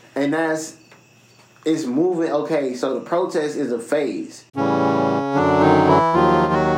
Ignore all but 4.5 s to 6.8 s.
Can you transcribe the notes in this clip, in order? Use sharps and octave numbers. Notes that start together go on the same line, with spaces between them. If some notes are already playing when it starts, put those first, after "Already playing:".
A2 C#3 E3 G3 C#4
F#2 D3 F#3 D4
D#3 D#4
E3 E4
D#2 D#3 F3 F#3 F4
F#3 F#4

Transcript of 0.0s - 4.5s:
and that's it's moving. Okay, so the protest is a phase.